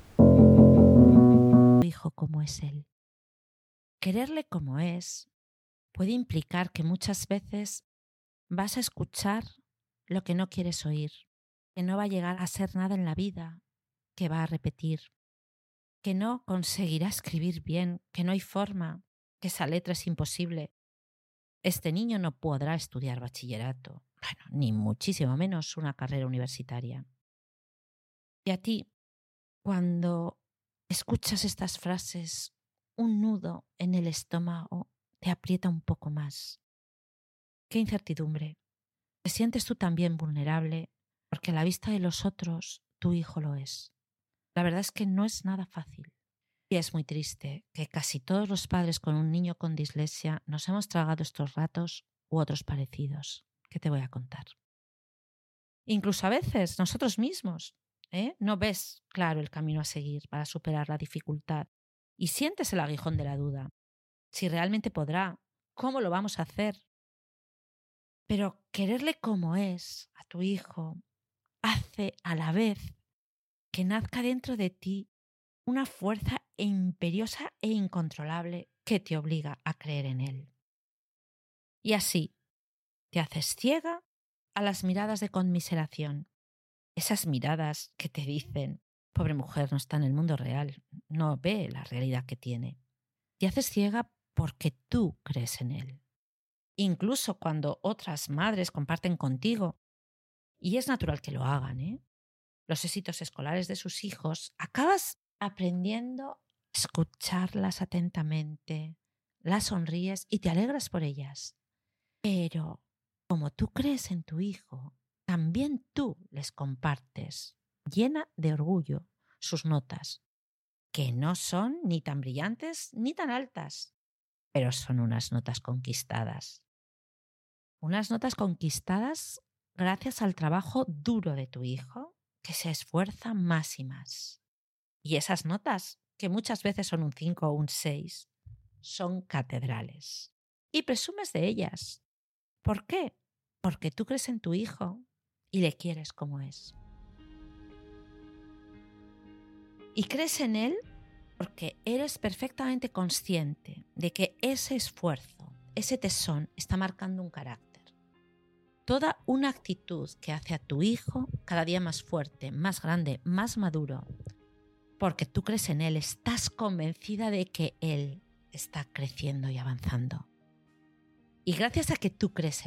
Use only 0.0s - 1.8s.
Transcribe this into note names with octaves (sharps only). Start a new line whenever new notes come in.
F1
F1
F1
F1
B2
B2
B2
B2